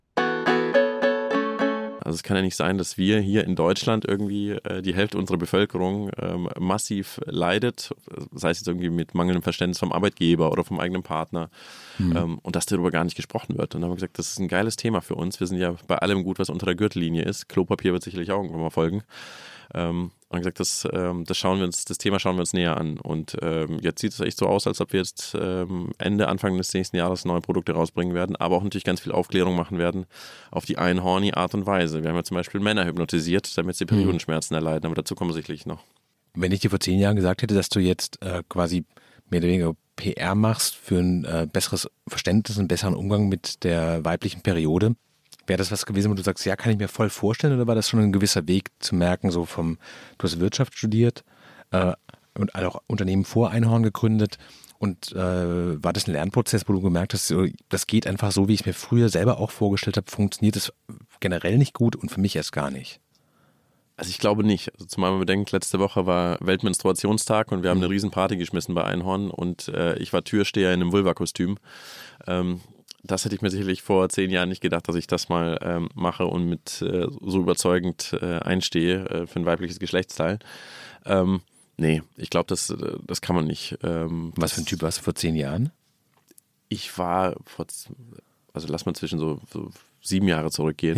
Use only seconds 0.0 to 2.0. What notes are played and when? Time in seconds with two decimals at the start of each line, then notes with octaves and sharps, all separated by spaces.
0.17 E3 B3 F#4 A4
0.46 E3 B3 F#4 A4
0.74 B3 A4 C#5
1.02 B3 A4 C#5
1.31 A3 C#4 A4
1.59 A3 C#4 A4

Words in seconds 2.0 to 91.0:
Also es kann ja nicht sein, dass wir hier in Deutschland irgendwie äh, die Hälfte unserer Bevölkerung ähm, massiv leidet, sei es jetzt irgendwie mit mangelndem Verständnis vom Arbeitgeber oder vom eigenen Partner mhm. ähm, und dass darüber gar nicht gesprochen wird. Und dann haben wir gesagt, das ist ein geiles Thema für uns. Wir sind ja bei allem gut, was unter der Gürtellinie ist. Klopapier wird sicherlich auch irgendwann mal folgen. Ähm, und gesagt, das, ähm, das schauen wir uns, das Thema schauen wir uns näher an. Und ähm, jetzt sieht es echt so aus, als ob wir jetzt ähm, Ende, Anfang des nächsten Jahres neue Produkte rausbringen werden, aber auch natürlich ganz viel Aufklärung machen werden auf die einhorny Art und Weise. Wir haben ja zum Beispiel Männer hypnotisiert, damit sie. Periodenschmerzen erleiden, aber dazu kommen wir sicherlich noch. Wenn ich dir vor zehn Jahren gesagt hätte, dass du jetzt äh, quasi mehr oder weniger PR machst für ein äh, besseres Verständnis, einen besseren Umgang mit der weiblichen Periode, Wäre das was gewesen, wo du sagst, ja, kann ich mir voll vorstellen, oder war das schon ein gewisser Weg zu merken, so vom, du hast Wirtschaft studiert äh, und auch Unternehmen vor Einhorn gegründet und äh, war das ein Lernprozess, wo du gemerkt hast, das geht einfach so, wie ich es mir früher selber auch vorgestellt habe, funktioniert es generell nicht gut und für mich erst gar nicht? Also ich glaube nicht. Also zumal man bedenkt, letzte Woche war Weltmenstruationstag und wir haben eine. Riesenparty geschmissen bei Einhorn und äh, ich war Türsteher in einem Vulva-Kostüm. Ähm, das hätte ich mir sicherlich vor zehn Jahren nicht gedacht, dass ich das mal ähm, mache und mit äh, so überzeugend äh, einstehe äh, für ein weibliches Geschlechtsteil. Ähm, nee, ich glaube, das, äh, das kann man nicht. Ähm, Was für ein Typ warst du vor zehn Jahren? Ich war vor also lass mal zwischen so, so sieben Jahre zurückgehen.